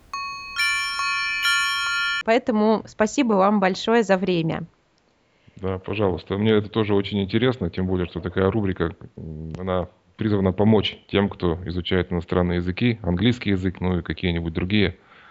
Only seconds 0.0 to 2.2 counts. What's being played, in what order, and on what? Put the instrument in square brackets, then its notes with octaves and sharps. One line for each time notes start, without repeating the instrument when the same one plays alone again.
[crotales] C#6
F6 A6 D7 F#7
C#6
F6 A6 D7 F#7
C#6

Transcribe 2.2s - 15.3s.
Поэтому спасибо вам большое за время. Да, пожалуйста. Мне это тоже очень интересно, тем более, что такая рубрика, она призвана помочь тем, кто изучает иностранные языки, английский язык, ну и какие-нибудь другие.